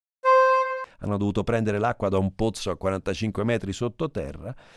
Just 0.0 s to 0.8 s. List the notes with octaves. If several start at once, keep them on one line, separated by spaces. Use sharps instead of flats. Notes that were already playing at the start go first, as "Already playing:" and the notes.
C5